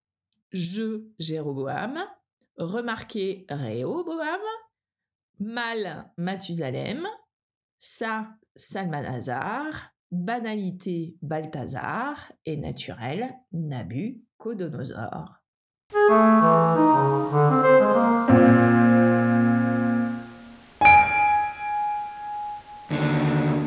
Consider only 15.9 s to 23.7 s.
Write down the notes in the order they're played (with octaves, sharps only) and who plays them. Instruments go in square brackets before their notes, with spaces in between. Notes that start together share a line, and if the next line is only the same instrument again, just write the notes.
[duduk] G#4
A3
E3
D#4
C#3
D3
C4
C5
G#3
A#3
[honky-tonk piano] A#2 C4
[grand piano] G#5 D7
[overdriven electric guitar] D#2 D3